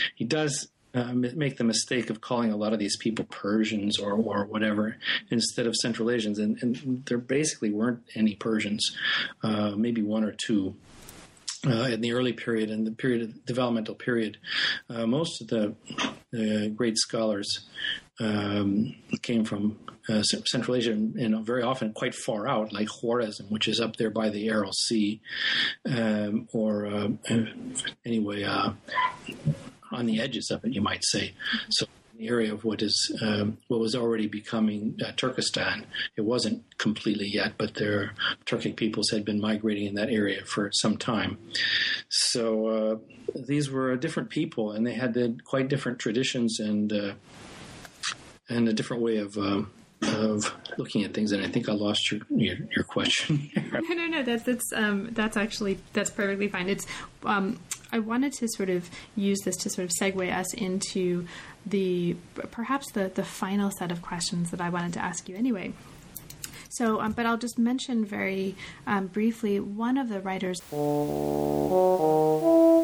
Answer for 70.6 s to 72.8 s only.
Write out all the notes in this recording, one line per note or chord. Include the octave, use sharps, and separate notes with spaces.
D3
D2
F#3
D#3
E4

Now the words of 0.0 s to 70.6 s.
he does uh, make the mistake of calling a lot of these people Persians or, or whatever instead of Central Asians, and, and there basically weren't any Persians, uh, maybe one or two uh, in the early period and the period of developmental period, uh, most of the, great scholars um, came from uh, Central Asia and, very often quite far out, like Khwarezm, which is up there by the Aral Sea, um, or uh, anyway, uh, on the edges of it, you might say. So area of what is um, what was already becoming uh, Turkestan. It wasn't completely yet, but their Turkic peoples had been migrating in that area for some time. So uh, these were different people, and they had the, quite different traditions and uh, and a different way of. Um, of looking at things, and I think I lost your your, your question. no, no, no. That's that's um, that's actually that's perfectly fine. It's um, I wanted to sort of use this to sort of segue us into the perhaps the the final set of questions that I wanted to ask you anyway. So, um, but I'll just mention very um, briefly one of the writers